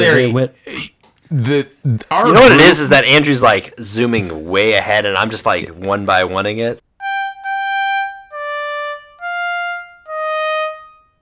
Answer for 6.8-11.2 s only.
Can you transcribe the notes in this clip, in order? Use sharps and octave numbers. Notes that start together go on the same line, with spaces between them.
G5
G5
D5
F5
D#5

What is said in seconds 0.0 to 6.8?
Larry, and went, the our You know what it group- is? Is that Andrew's like zooming way ahead, and I'm just like one by oneing it.